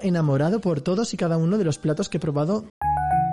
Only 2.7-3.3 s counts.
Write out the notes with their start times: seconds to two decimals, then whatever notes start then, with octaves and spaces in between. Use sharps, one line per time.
2.81 D2 D3 G#5
2.97 F#5
3.11 C#3 E3 F#5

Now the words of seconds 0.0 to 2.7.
enamorado por todos y cada uno de los platos que he probado